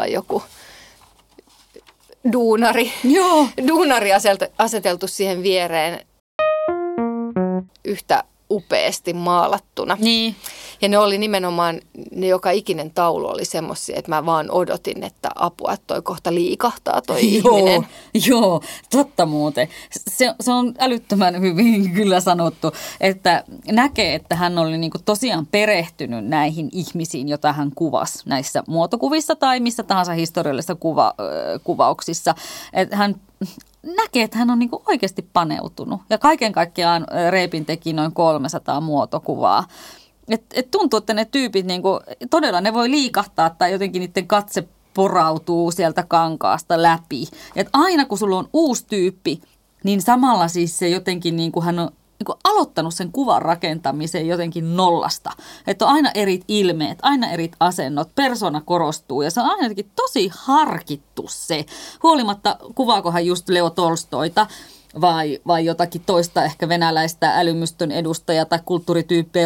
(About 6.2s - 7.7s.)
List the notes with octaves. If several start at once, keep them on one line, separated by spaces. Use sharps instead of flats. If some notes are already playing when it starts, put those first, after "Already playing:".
D#5
F4
A#3
F#3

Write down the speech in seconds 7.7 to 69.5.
yhtä upeasti maalattuna. Niin. Ja ne oli nimenomaan, ne joka ikinen taulu oli semmoisia, että mä vaan odotin, että apua, että toi kohta liikahtaa toi Joo, ihminen. joo, totta muuten. Se, se on älyttömän hyvin kyllä sanottu, että näkee, että hän oli niinku tosiaan perehtynyt näihin ihmisiin, joita hän kuvasi näissä muotokuvissa tai missä tahansa historiallisissa kuva, ö, kuvauksissa. Että hän näkee, että hän on niinku oikeasti paneutunut. Ja kaiken kaikkiaan Reipin teki noin 300 muotokuvaa. Et, et tuntuu, että ne tyypit niinku, todella ne voi liikahtaa tai jotenkin niiden katse porautuu sieltä kankaasta läpi. Et aina kun sulla on uusi tyyppi, niin samalla siis se jotenkin niin kuin hän on niin aloittanut sen kuvan rakentamisen jotenkin nollasta. Että on aina eri ilmeet, aina eri asennot, persona korostuu ja se on aina jotenkin tosi harkittu se. Huolimatta kuvaakohan just Leo Tolstoita vai, vai jotakin toista ehkä venäläistä älymystön edustajaa tai kulttuurityyppejä,